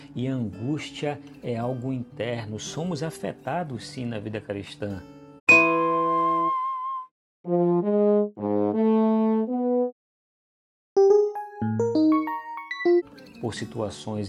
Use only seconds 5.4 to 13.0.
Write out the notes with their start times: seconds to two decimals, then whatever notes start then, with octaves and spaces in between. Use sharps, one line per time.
5.49 E3 E4 C6 D#7
7.46 F3
7.82 G#3
8.38 G#2
8.73 A3
9.48 B3
10.97 G4
11.10 G#4
11.35 G#5
11.62 A2
11.79 A#4
11.95 D#4
12.12 C#6
12.27 A#5
12.57 C#6
12.71 B6
12.85 F4